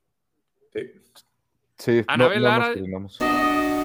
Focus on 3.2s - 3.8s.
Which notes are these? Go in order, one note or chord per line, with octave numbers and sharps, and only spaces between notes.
D4 F#4 D#5
D#5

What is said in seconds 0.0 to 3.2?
Sí. Sí, Anabel Lara